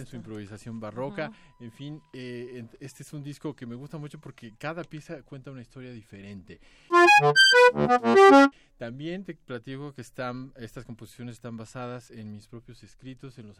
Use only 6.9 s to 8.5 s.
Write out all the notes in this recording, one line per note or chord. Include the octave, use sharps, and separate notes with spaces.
F4
G#5
D3
G6
B4
D2
B3
A#2
G4
C#4